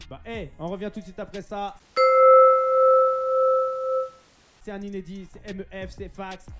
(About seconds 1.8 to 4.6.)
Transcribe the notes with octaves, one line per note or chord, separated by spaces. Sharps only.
C5 E6